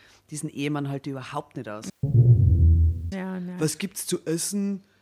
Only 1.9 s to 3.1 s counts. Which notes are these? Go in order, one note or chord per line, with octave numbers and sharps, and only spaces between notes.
C#3
A#2
B2
F#2
E2